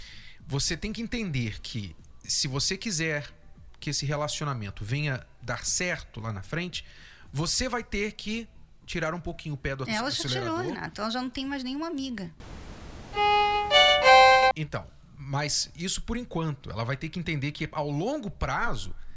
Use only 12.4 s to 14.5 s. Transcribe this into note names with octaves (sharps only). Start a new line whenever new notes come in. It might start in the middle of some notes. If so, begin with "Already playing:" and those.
G#4
D5 F#5
C5 G5